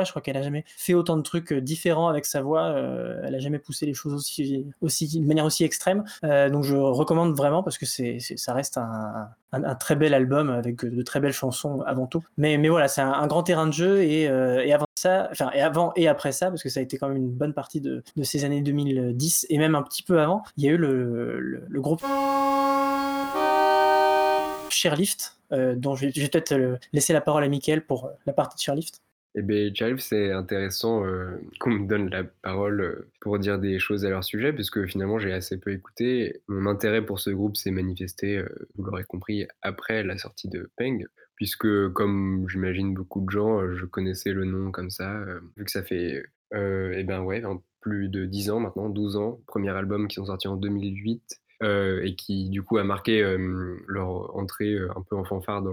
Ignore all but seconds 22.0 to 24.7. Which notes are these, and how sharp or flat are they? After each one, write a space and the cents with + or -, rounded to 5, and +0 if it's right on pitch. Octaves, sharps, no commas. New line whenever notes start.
C#4 +0 C#5 -25
D#4 -20 G4 -25